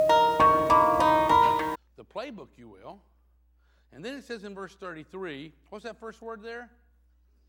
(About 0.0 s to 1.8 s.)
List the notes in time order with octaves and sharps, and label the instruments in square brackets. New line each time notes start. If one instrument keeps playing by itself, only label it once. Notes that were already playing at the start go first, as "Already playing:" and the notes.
Already playing: [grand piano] D#5
[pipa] A#4
[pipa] D#3 [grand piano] C#6
[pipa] A#3 [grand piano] B5
[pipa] D#4 [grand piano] B5
[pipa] A#4 [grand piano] B5
[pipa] D#3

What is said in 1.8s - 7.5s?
the playbook, you will. And then it says in verse 33, what's that first word there?